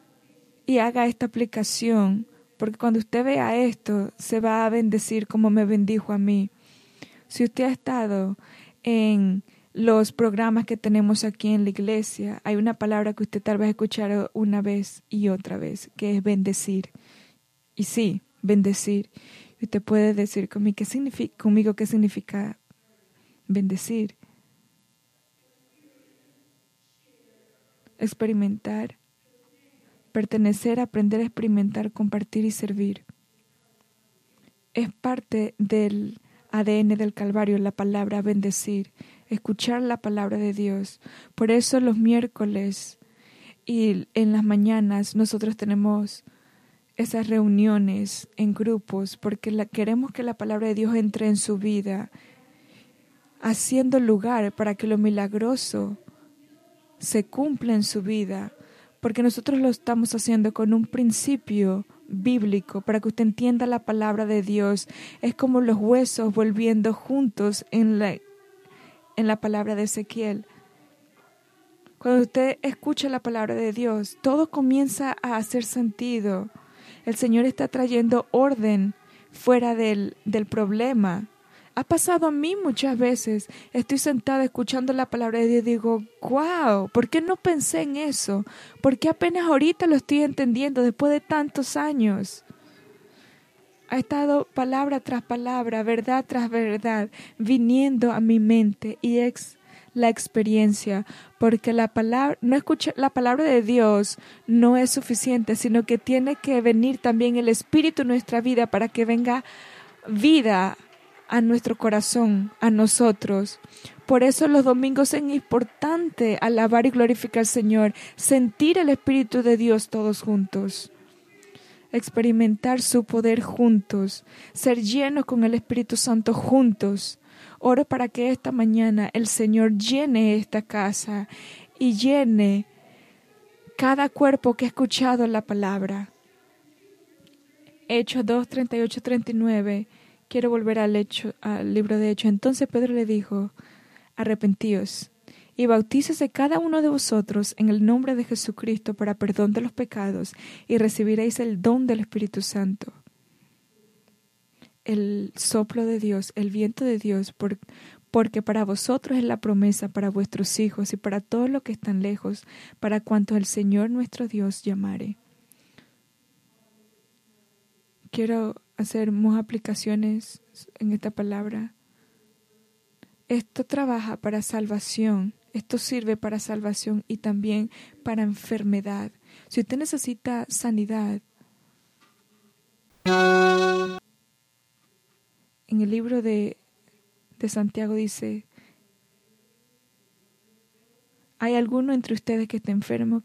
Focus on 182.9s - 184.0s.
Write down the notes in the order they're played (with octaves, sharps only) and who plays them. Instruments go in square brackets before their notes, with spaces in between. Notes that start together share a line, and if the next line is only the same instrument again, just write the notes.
[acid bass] F#3 [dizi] F#4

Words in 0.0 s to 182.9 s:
y haga esta aplicación porque cuando usted vea esto, se va a bendecir como me bendijo a mí. Si usted ha estado en los programas que tenemos aquí en la iglesia, hay una palabra que usted tal vez escuchado una vez y otra vez, que es bendecir. Y sí, bendecir. Y usted puede decir conmigo qué significa, conmigo qué significa bendecir. Experimentar pertenecer, aprender experimentar, compartir y servir. Es parte del ADN del Calvario la palabra bendecir, escuchar la palabra de Dios. Por eso los miércoles y en las mañanas nosotros tenemos esas reuniones en grupos porque queremos que la palabra de Dios entre en su vida, haciendo lugar para que lo milagroso se cumpla en su vida porque nosotros lo estamos haciendo con un principio bíblico para que usted entienda la palabra de Dios. Es como los huesos volviendo juntos en la, en la palabra de Ezequiel. Cuando usted escucha la palabra de Dios, todo comienza a hacer sentido. El Señor está trayendo orden fuera del, del problema. Ha pasado a mí muchas veces. Estoy sentada escuchando la palabra de Dios y digo, wow, ¿por qué no pensé en eso? ¿Por qué apenas ahorita lo estoy entendiendo después de tantos años? Ha estado palabra tras palabra, verdad tras verdad, viniendo a mi mente y es la experiencia, porque la palabra, no escucha, la palabra de Dios no es suficiente, sino que tiene que venir también el Espíritu en nuestra vida para que venga vida a nuestro corazón, a nosotros. Por eso los domingos es importante alabar y glorificar al Señor, sentir el Espíritu de Dios todos juntos, experimentar su poder juntos, ser llenos con el Espíritu Santo juntos. Oro para que esta mañana el Señor llene esta casa y llene cada cuerpo que ha escuchado la palabra. Hechos 2, 38, 39 quiero volver al, hecho, libro de Hechos. Entonces Pedro le dijo, arrepentíos y bautícese cada uno de vosotros en el nombre de Jesucristo para perdón de los pecados y recibiréis el don del Espíritu Santo. El soplo de Dios, el viento de Dios, porque para vosotros es la promesa para vuestros hijos y para todos los que están lejos, para cuantos el Señor nuestro Dios llamare. Quiero hacer más aplicaciones en esta palabra. Esto trabaja para salvación, esto sirve para salvación y también para enfermedad. Si usted necesita sanidad,